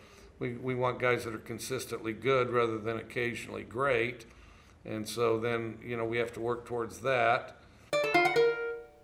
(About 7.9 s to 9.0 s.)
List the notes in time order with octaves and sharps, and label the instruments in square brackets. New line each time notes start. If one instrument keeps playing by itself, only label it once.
[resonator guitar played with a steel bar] D5
A4
F4
F#5
A#4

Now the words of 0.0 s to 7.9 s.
we, we want guys that are consistently good rather than occasionally great. and so then you know we have to work towards that.